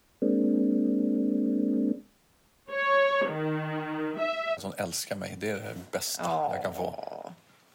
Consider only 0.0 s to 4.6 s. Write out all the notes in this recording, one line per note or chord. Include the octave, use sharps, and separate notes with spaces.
G#3 A#3 C4 D4
C#5
D#3
E5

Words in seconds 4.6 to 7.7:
att hon älskar mig. Det är det bästa jag kan få.